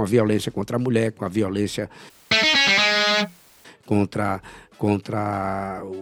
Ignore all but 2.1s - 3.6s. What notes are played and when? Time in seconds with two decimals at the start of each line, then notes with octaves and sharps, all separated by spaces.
2.32 A3
2.44 D#4
2.55 C#4
2.67 G3
2.78 G#3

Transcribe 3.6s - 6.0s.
contra, contra